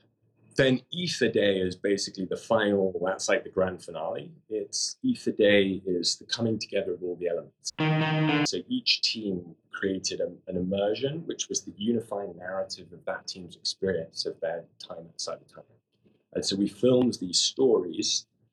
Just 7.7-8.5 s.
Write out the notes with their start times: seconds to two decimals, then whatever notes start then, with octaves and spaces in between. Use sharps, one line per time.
7.80 D#3
8.01 D#3
8.29 D3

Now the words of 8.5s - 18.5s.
So each team created a, an immersion, which was the unifying narrative of that team's experience of their time outside of time. And so we filmed these stories